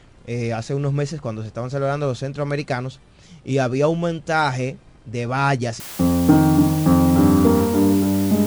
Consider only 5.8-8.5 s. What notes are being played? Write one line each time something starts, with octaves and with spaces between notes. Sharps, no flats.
F2
D#3
D#3
F2
G2
A#3
G2
G2
G#3